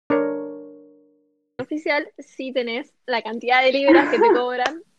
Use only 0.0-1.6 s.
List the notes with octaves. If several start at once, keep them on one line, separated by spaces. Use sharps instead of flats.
D4 A#4 C#5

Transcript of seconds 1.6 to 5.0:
oficial si tenés la cantidad de libras que te cobran